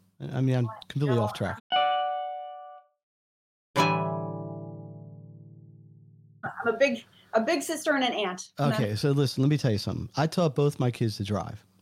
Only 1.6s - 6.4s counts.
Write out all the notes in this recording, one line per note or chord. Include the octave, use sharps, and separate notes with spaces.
D5 F#5
A2 D3 E3 G3 E5 G#5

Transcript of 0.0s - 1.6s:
I mean, I'm completely off track.